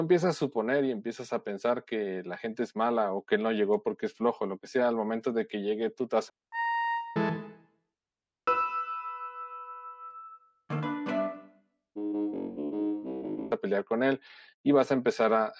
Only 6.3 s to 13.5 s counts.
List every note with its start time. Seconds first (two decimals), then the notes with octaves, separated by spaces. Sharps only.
6.54 A#5
7.16 E3 G#3 A4
8.47 B4 E6
10.70 D3 D#3 A#3 A4
10.82 D4 B4
11.06 G3 B3 D4 B4 D5 E5
11.96 G#2
12.13 G#2
12.32 F#1
12.56 D2
12.71 G#2
13.04 C2
13.22 G#1
13.37 A1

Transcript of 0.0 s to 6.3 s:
empiezas a suponer y empiezas a pensar que la gente es mala o que él no llegó porque es flojo, lo que sea, al momento de que llegue tú te vas